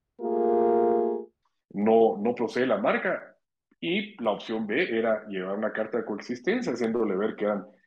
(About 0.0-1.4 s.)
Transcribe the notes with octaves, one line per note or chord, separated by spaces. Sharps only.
A3 A#3 F4 G4 G#4 A#4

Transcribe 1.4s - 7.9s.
no, no procede la marca. Y la opción B era llevar una carta de coexistencia, haciéndole ver que eran